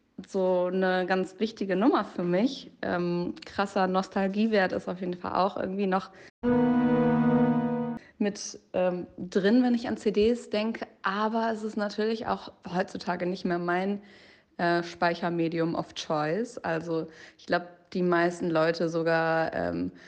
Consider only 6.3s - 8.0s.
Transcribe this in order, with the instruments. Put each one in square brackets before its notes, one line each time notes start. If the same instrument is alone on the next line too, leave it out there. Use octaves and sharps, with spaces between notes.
[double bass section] D#3 A#3 B3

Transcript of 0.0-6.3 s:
so eine ganz wichtige Nummer für mich. Ähm, krasser Nostalgiewert ist auf jeden Fall auch irgendwie noch